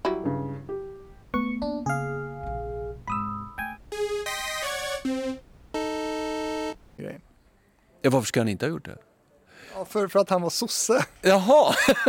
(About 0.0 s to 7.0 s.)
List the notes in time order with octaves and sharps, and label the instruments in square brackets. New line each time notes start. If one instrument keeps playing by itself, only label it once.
[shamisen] F#3 G3 E4
[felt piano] G2 C#3
G4
[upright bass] A3 D4 [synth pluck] B3 [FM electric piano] C#6
[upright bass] A#3 [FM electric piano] D4
[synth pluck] C#3 [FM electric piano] G#4 F5
[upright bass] A#1 C3
[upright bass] G#2 C3 [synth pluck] B5 D#6 E6
[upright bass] A3 [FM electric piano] G5 G#5
[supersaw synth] G#4
D#5 G5 C6 D#6 A#6 B6
C#5 D5 F#5 C#6 G#6
C4
[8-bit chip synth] D#4 A4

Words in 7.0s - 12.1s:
grejen. Ja, varför ska han inte ha gjort det? Ja, för, för att han var sosse. Jaha!